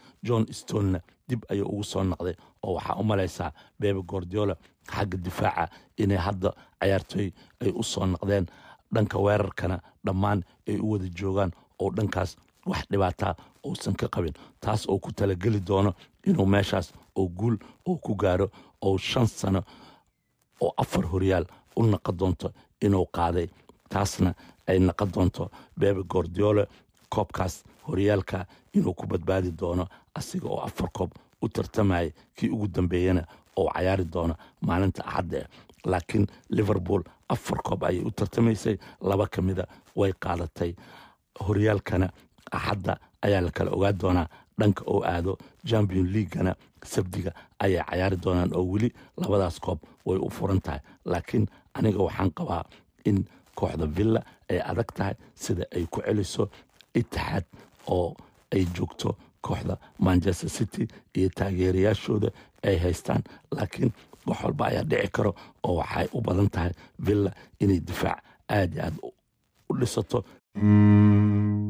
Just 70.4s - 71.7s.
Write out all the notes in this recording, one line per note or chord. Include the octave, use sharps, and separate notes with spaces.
G#2